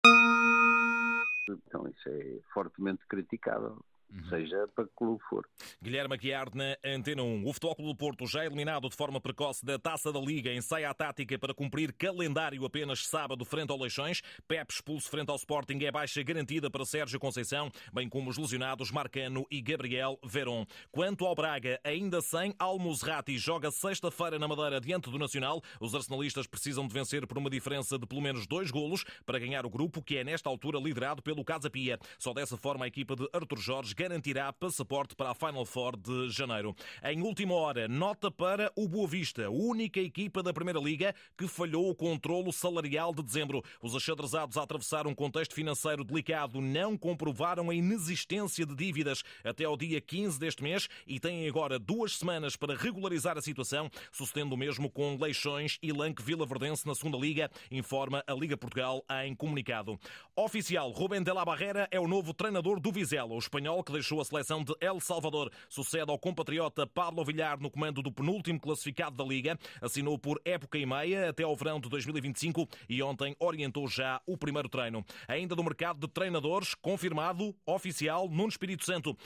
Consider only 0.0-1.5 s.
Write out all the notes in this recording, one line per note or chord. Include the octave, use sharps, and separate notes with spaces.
A#3 A#4 D#6 D#7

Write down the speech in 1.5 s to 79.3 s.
então isso é fortemente criticável. Uhum. seja para que clube for. Guilherme Aguiar na Antena 1. O Futebol do Porto, já eliminado de forma precoce da Taça da Liga, ensaia a tática para cumprir calendário apenas sábado frente ao Leixões. Pep expulso frente ao Sporting é baixa garantida para Sérgio Conceição, bem como os lesionados Marcano e Gabriel Veron. Quanto ao Braga, ainda sem Almozrati, joga sexta-feira na Madeira diante do Nacional. Os arsenalistas precisam de vencer por uma diferença de pelo menos dois golos para ganhar o grupo, que é nesta altura liderado pelo Casa Pia. Só dessa forma a equipa de Artur Jorge garantirá passaporte para a Final Four de janeiro. Em última hora, nota para o Boa Vista, única equipa da Primeira Liga que falhou o controlo salarial de dezembro. Os achadrezados a atravessar um contexto financeiro delicado não comprovaram a inexistência de dívidas até ao dia 15 deste mês e têm agora duas semanas para regularizar a situação, sucedendo o mesmo com Leixões e Lanque Vila Verdense na segunda Liga, informa a Liga Portugal em comunicado. Oficial, Rubem de la Barrera é o novo treinador do Vizela. O espanhol que deixou a seleção de El Salvador. Sucede ao compatriota Pablo Villar no comando do penúltimo classificado da Liga. Assinou por época e meia até ao verão de 2025 e ontem orientou já o primeiro treino. Ainda do mercado de treinadores, confirmado, oficial, Nuno Espírito Santo.